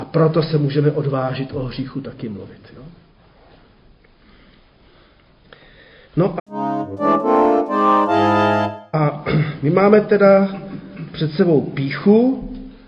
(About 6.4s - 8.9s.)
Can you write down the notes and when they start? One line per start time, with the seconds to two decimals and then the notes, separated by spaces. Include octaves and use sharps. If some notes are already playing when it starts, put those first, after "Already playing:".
6.49 C#3 G#3 D#4
6.81 G2
6.99 E3 G#3 A3 C#4 D4 D5
7.22 A3 A#3 C4 D4 F4 A4
7.69 G#3 C4 D#4 C5 D5
8.08 G#2 E4 G#4 D#5 F5 A5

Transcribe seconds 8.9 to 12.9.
a my máme teda před sebou píchu,